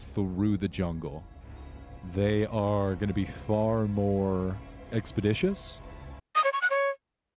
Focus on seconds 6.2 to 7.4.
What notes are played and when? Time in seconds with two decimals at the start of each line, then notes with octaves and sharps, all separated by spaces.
6.36 D#6
6.44 C#5
6.53 C#6
6.62 F#6
6.70 C#5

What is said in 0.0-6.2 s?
through the jungle. They are going to be far more expeditious